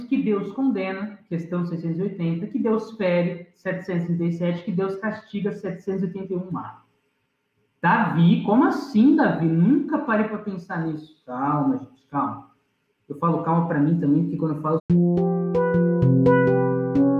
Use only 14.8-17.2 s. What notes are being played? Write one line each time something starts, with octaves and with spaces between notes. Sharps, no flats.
F3
G4
B4
F3
C3
B4
G4
C#4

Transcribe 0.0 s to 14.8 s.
que Deus condena, questão 680, que Deus fere, 737, que Deus castiga, 781 mata. Davi, como assim, Davi? Nunca parei para pensar nisso. Calma, gente, calma. Eu falo calma para mim também, porque quando eu falo